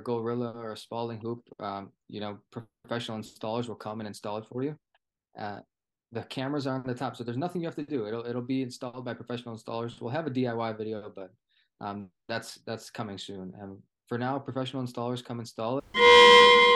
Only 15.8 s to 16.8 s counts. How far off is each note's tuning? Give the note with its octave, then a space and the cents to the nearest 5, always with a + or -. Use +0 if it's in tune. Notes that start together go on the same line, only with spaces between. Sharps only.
B4 -40 C6 +0